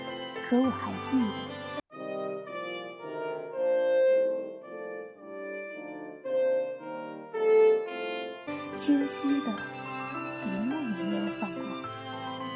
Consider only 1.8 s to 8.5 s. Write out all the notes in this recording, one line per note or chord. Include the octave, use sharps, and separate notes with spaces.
C3 D#3 G3 D#5
C2 A#2 F3 D5
D2 C3 D#3 A#4
A#2 F3 A#3 D4 C5
C2 C3 D#3 A3
C2 A#2 F3 A3 D5
A2 G3 D4 D5
D2 D3 F3 A3 D#4
C3 D#3 A#3 D4 C5
D#2 D#3 G3 A#3 A#4
F2 C3 G3 A#3 D#4 A4
C2 A#2 A3 C4 F4